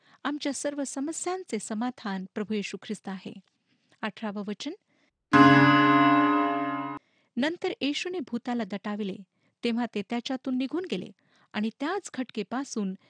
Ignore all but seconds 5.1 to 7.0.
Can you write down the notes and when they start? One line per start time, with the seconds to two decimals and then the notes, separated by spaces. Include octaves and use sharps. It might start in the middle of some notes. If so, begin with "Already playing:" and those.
5.33 C#3 D4 C6 F#6 G#6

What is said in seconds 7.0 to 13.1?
नंतर येशूने भूताला दटाविले तेव्हा ते त्याच्यातून निघून गेले आणि त्याच खटकेपासून